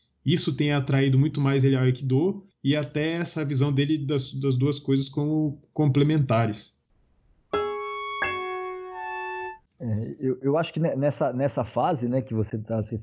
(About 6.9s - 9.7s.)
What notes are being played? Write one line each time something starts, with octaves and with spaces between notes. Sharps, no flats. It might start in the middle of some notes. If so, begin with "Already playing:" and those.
G#4 C#6 E6
F#4 G#6 C7 E7
A5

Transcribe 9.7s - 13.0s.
É, eu, eu acho que nessa, nessa fase né, que você tá,